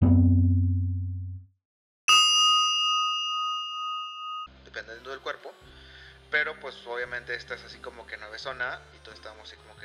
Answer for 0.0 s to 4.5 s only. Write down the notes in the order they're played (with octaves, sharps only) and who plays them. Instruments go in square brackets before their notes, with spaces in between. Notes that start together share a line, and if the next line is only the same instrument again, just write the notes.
[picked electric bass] F#2 B3 C4
[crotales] D#6 E7